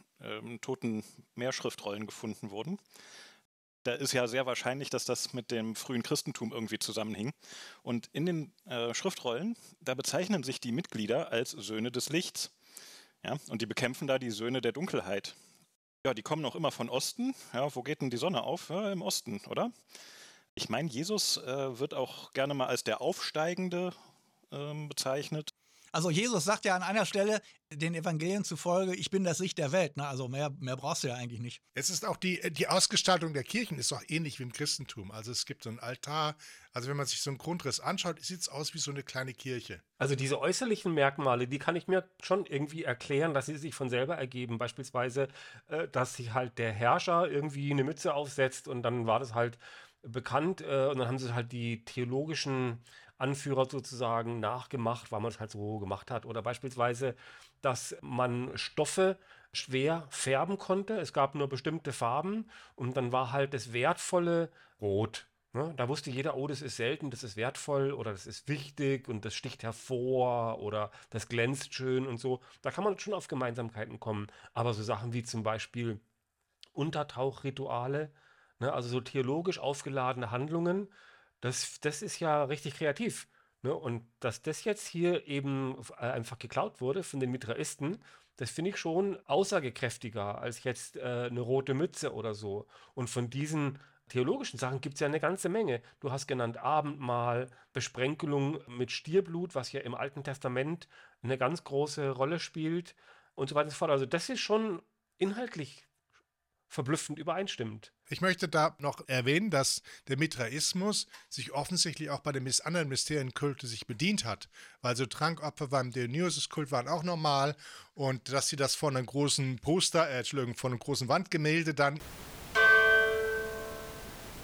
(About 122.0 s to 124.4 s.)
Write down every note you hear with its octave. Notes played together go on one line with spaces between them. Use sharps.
A3 C5 D5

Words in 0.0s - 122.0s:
ähm, toten Meerschriftrollen gefunden wurden, da ist ja sehr wahrscheinlich, dass das mit dem frühen Christentum irgendwie zusammenhing. Und in den äh, Schriftrollen, da bezeichnen sich die Mitglieder als Söhne des Lichts. Ja? Und die bekämpfen da die Söhne der Dunkelheit. Ja, die kommen auch immer von Osten. Ja, wo geht denn die Sonne auf? Ja, Im Osten, oder? Ich meine, Jesus äh, wird auch gerne mal als der Aufsteigende ähm, bezeichnet. Also Jesus sagt ja an einer Stelle den Evangelien zufolge, ich bin das Licht der Welt. Ne? Also mehr, mehr brauchst du ja eigentlich nicht. Es ist auch die, die Ausgestaltung der Kirchen ist auch ähnlich wie im Christentum. Also es gibt so ein Altar. Also wenn man sich so einen Grundriss anschaut, sieht es aus wie so eine kleine Kirche. Also diese äußerlichen Merkmale, die kann ich mir schon irgendwie erklären, dass sie sich von selber ergeben. Beispielsweise, äh, dass sich halt der Herrscher irgendwie eine Mütze aufsetzt und dann war das halt bekannt äh, und dann haben sie halt die theologischen Anführer sozusagen nachgemacht, weil man es halt so gemacht hat. Oder beispielsweise, dass man Stoffe schwer färben konnte. Es gab nur bestimmte Farben und dann war halt das wertvolle Rot. Ne? Da wusste jeder, oh, das ist selten, das ist wertvoll oder das ist wichtig und das sticht hervor oder das glänzt schön und so. Da kann man schon auf Gemeinsamkeiten kommen. Aber so Sachen wie zum Beispiel Untertauchrituale, Ne? Also so theologisch aufgeladene Handlungen, das, das ist ja richtig kreativ. Ne? Und dass das jetzt hier eben äh, einfach geklaut wurde von den Mitraisten, das finde ich schon aussagekräftiger als jetzt äh, eine rote Mütze oder so. Und von diesen theologischen Sachen gibt es ja eine ganze Menge. Du hast genannt Abendmahl, Besprenkelung mit Stierblut, was ja im Alten Testament eine ganz große Rolle spielt und so weiter und so fort. Also das ist schon inhaltlich verblüffend übereinstimmend. Ich möchte da noch erwähnen, dass der Mitraismus sich offensichtlich auch bei den anderen Mysterienkulten sich bedient hat, weil so Trankopfer beim Dionysus-Kult waren auch normal und dass sie das von einem großen Poster, äh, Entschuldigung, von einem großen Wandgemälde dann